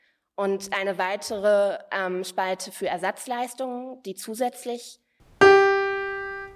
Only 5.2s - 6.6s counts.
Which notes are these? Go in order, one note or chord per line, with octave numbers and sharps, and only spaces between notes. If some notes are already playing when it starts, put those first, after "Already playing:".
G4